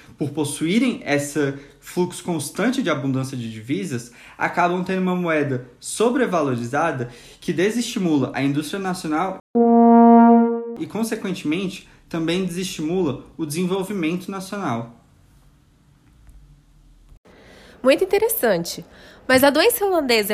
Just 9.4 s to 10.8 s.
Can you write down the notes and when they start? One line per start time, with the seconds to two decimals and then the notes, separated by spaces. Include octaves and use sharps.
9.56 A#3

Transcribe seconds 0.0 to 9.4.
por possuírem esse fluxo constante de abundância de divisas, acabam tendo uma moeda sobrevalorizada que desestimula a indústria nacional